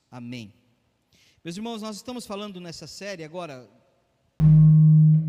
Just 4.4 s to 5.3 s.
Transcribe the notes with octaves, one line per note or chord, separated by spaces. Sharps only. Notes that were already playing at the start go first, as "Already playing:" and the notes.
Already playing: D#3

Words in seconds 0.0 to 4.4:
Amém. Meus irmãos, nós estamos falando nessa série agora,